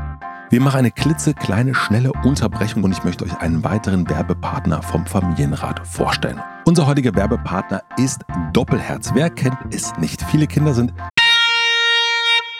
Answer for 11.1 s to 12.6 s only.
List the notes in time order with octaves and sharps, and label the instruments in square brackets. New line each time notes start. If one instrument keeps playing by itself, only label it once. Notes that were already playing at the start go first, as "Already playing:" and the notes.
[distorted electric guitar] A#4